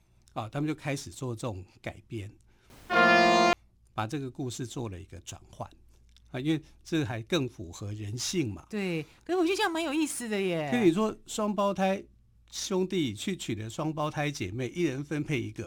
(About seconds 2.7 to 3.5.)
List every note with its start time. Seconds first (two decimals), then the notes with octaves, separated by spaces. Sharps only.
2.90 A2 F3 A#3 F4